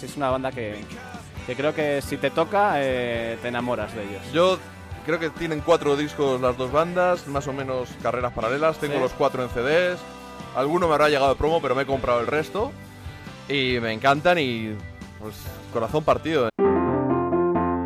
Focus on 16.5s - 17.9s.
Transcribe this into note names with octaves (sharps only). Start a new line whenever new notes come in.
G3 G4
F2
F4
C3
D4
F2 F4
F3 F4
F2 F4